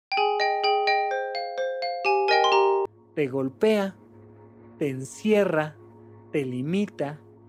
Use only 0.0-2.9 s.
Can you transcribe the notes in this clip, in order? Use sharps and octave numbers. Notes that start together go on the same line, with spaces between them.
G5
G#4 G#5
D#5 G5
G#4 G5
D#5 G5
C5
F5
C5
F5
G4 G#5
A#4 D#5 G5 G#5
C6
G4 A#5